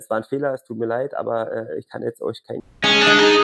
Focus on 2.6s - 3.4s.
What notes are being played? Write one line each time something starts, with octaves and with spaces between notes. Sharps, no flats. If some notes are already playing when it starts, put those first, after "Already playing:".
G#3 C#4
D4
G#3
D#4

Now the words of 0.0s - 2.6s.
Es war ein Fehler, es tut mir leid, aber äh, ich kann jetzt euch kein